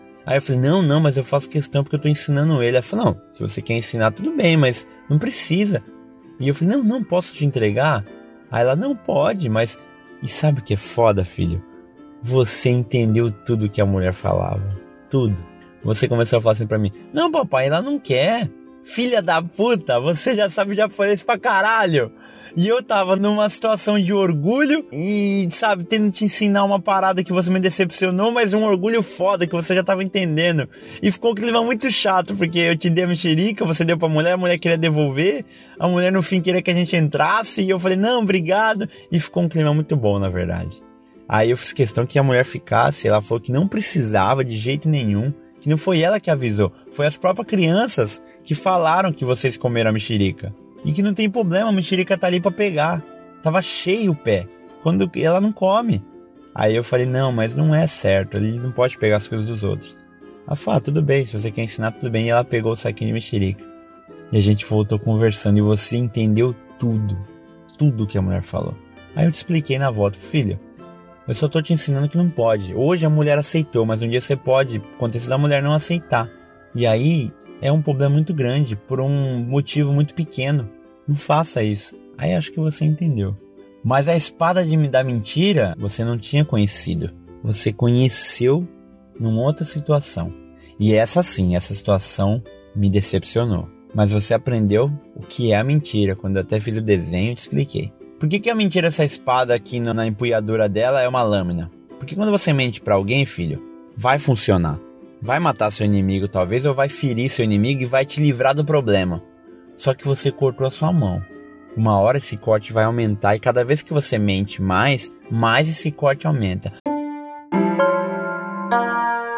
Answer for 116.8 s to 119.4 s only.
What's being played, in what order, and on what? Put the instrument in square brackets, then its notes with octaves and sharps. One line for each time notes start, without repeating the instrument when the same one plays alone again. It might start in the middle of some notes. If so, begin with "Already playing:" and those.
[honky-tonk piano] D4
F3 G3 E4
[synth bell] C#5 C6 F6
[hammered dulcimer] A#3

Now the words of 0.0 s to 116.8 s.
Aí eu falei, não, não, mas eu faço questão porque eu tô ensinando ele. Ela falou, não, se você quer ensinar, tudo bem, mas não precisa. E eu falei, não, não, posso te entregar? Aí ela, não pode, mas. E sabe o que é foda, filho? Você entendeu tudo que a mulher falava. Tudo. Você começou a falar assim pra mim: Não, papai, ela não quer. Filha da puta, você já sabe japonês pra caralho. E eu tava numa situação de orgulho e, sabe, tendo te ensinar uma parada que você me decepcionou, mas um orgulho foda que você já tava entendendo. E ficou um clima muito chato, porque eu te dei a mexerica, você deu pra mulher, a mulher queria devolver, a mulher no fim queria que a gente entrasse, e eu falei, não, obrigado. E ficou um clima muito bom, na verdade. Aí eu fiz questão que a mulher ficasse, ela falou que não precisava de jeito nenhum, que não foi ela que avisou, foi as próprias crianças que falaram que vocês comeram a mexerica. E que não tem problema, a mexerica tá ali para pegar. Tava cheio o pé. Quando ela não come. Aí eu falei, não, mas não é certo, ele não pode pegar as coisas dos outros. Ela falou, ah, tudo bem, se você quer ensinar, tudo bem. E ela pegou o saquinho de mexerica. E a gente voltou conversando e você entendeu tudo. Tudo que a mulher falou. Aí eu te expliquei na volta, filho, eu só tô te ensinando que não pode. Hoje a mulher aceitou, mas um dia você pode acontecer da mulher não aceitar. E aí é um problema muito grande por um motivo muito pequeno. Não faça isso. Aí acho que você entendeu. Mas a espada de me dar mentira você não tinha conhecido. Você conheceu numa outra situação. E essa sim, essa situação me decepcionou. Mas você aprendeu o que é a mentira. Quando eu até fiz o desenho, eu te expliquei. Por que, que a mentira, essa espada aqui na empunhadura dela é uma lâmina? Porque quando você mente para alguém, filho, vai funcionar. Vai matar seu inimigo, talvez, ou vai ferir seu inimigo e vai te livrar do problema. Só que você cortou a sua mão. Uma hora esse corte vai aumentar e cada vez que você mente mais, mais esse corte aumenta.